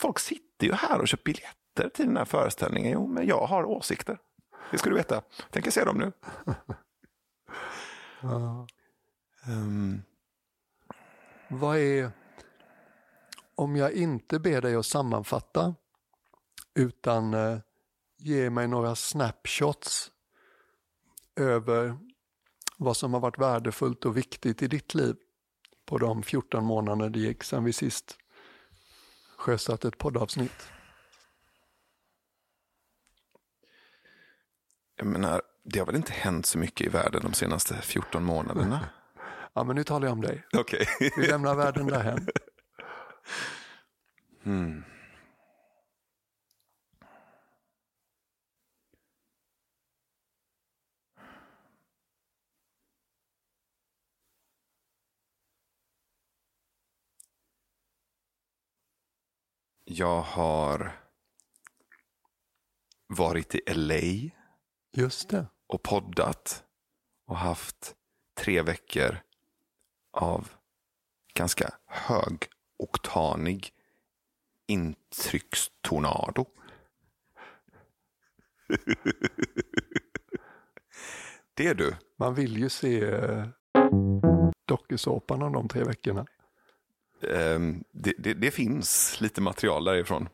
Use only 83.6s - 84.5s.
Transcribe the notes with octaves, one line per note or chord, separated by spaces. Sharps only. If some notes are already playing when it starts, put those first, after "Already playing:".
C4 C#4 G#4
G2
F2 E3